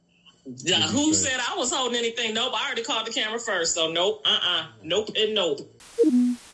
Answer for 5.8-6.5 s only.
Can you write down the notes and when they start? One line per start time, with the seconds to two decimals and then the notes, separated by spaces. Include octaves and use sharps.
5.98 A#4
6.05 D#4
6.11 B3